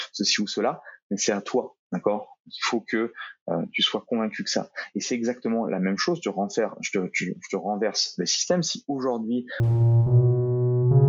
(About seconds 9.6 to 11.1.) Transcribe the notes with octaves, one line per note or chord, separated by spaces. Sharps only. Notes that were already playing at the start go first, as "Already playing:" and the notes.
Already playing: A#2
B2
C#3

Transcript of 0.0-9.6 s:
ceci ou cela, mais c'est à toi, d'accord? Il faut que euh, tu sois convaincu que ça. Et c'est exactement la même chose, je te, je te renverse les systèmes. Si aujourd'hui